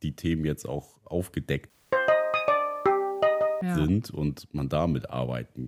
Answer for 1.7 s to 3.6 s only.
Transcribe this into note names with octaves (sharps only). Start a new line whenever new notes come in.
C5
D#5
D#6
D5
G4
D#5
D#5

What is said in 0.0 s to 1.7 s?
die Themen jetzt auch aufgedeckt